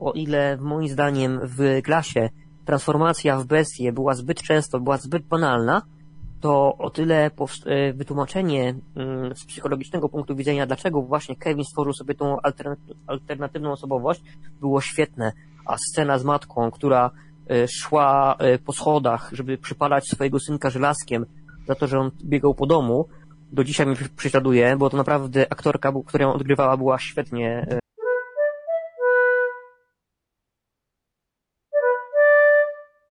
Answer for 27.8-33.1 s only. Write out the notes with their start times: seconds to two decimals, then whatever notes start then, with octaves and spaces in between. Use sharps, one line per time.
27.98 A4
28.04 B4
28.36 D5
28.67 E5
28.98 B4
31.72 D5
31.81 B4
32.13 D5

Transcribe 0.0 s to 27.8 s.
o ile moim zdaniem w Glasie transformacja w bestię była zbyt często, była zbyt banalna, to o tyle wytłumaczenie z psychologicznego punktu widzenia, dlaczego właśnie Kevin stworzył sobie tą alternatywną osobowość, było świetne. A scena z matką, która szła po schodach, żeby przypalać swojego synka żelazkiem za to, że on biegał po domu, do dzisiaj mnie prześladuje, bo to naprawdę aktorka, która ją odgrywała, była świetnie